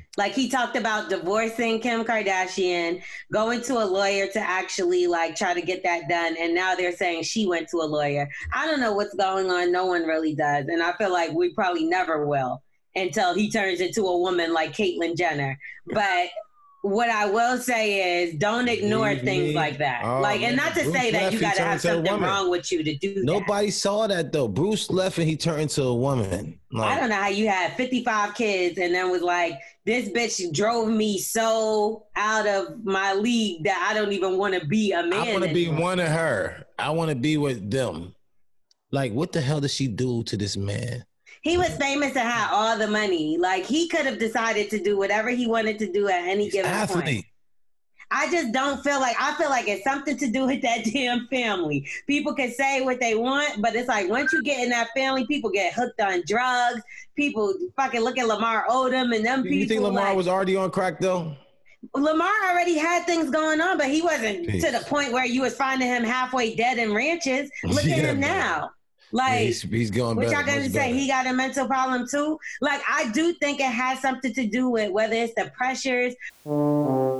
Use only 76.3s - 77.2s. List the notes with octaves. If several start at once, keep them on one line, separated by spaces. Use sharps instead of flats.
D3
C3